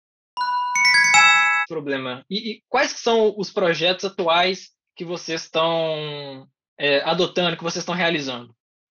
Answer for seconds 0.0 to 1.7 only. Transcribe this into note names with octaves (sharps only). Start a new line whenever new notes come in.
B5 F#6
C#7
B6
G#6
C#7
G#5 E6 E7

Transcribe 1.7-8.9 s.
problema e, e quais são os projetos atuais que vocês estão é, adotando, que vocês estão realizando.